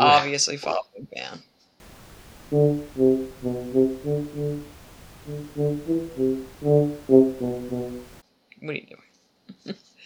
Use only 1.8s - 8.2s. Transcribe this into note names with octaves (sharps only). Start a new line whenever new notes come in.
D3
C3
B2
C3
D3
D3
D3
D3
E3
C3
D3
C3
B2
B2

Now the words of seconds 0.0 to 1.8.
obviously following Bam.